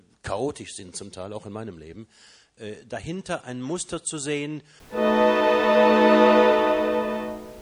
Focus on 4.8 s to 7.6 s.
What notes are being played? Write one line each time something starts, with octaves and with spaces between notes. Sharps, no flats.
A3 D#4 F#4 B4 D#5 A5